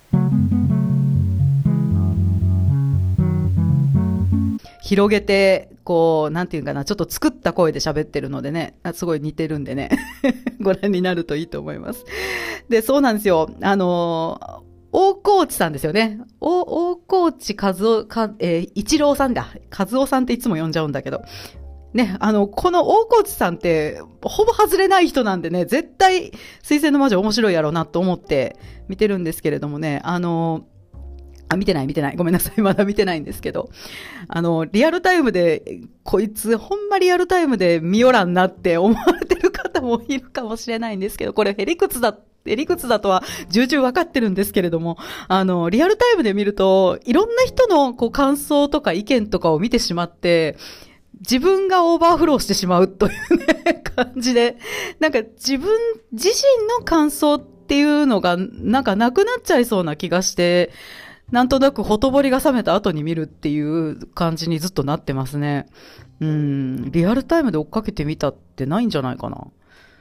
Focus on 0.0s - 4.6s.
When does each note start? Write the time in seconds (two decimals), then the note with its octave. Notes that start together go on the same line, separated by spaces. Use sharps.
0.13 C#3 F#3 A3
0.32 G#3 B3
0.38 F#2
0.51 G#3 B3
0.63 C#3
0.70 F#3 A3
0.89 C#3
1.15 F#2
1.40 C#3
1.65 C#3 E3 G#3
1.91 F#2
2.16 F#2
2.41 F#2
2.68 C#3
2.93 F#2
3.18 F#2 D#3 F#3
3.44 F#2
3.57 E3 G#3
3.69 C#3
3.94 F#2 F#3 A3
4.20 F#2
4.32 A3 C#4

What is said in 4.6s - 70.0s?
広げて、こう、なんていうかな、ちょっと作った声で喋ってるのでね、すごい似てるんでね、ご覧になるといいと思います。で、そうなんですよ。あの、大河内さんですよね。大河内和夫、か、えー、一郎さんだ。和夫さんっていつも呼んじゃうんだけど。ね、あの、この大河内さんって、ほぼ外れない人なんでね、絶対、水星の魔女面白いやろうなと思って見てるんですけれどもね、あの、あ、見てない見てない。ごめんなさい。まだ見てないんですけど。あの、リアルタイムで、こいつ、ほんまリアルタイムで見よらんなって思われてる方もいるかもしれないんですけど、これ屁理屈だ屁理屈だとは重々わかってるんですけれども、あの、リアルタイムで見ると、いろんな人のこう感想とか意見とかを見てしまって、自分がオーバーフローしてしまうというね、 感じで、なんか自分自身の感想っていうのが、なんかなくなっちゃいそうな気がして、なんとなくほとぼりが冷めた後に見るっていう感じにずっとなってますね。うん、リアルタイムで追っかけてみたってないんじゃないかな。